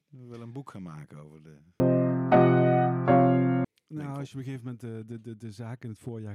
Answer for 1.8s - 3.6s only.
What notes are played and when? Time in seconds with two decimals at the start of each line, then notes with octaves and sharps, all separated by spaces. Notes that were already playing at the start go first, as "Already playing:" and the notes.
Already playing: C3 F3 C4 C5 D#5
2.32 C3 F3 C4 D#5 F#5
3.08 C3 F3 C4 C#5 F5